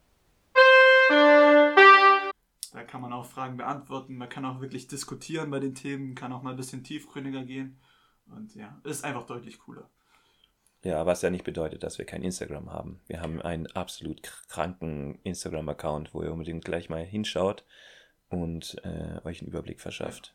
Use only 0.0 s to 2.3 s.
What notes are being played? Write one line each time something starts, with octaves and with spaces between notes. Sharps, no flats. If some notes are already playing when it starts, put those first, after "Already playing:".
C5
D4
G4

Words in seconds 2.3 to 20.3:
Da kann man auch Fragen beantworten, man kann auch wirklich diskutieren bei den Themen, kann auch mal ein bisschen tiefgründiger gehen. Und ja, ist einfach deutlich cooler. Ja, was ja nicht bedeutet, dass wir kein Instagram haben. Wir haben einen absolut kranken Instagram-Account, wo ihr unbedingt gleich mal hinschaut und äh, euch einen Überblick verschafft.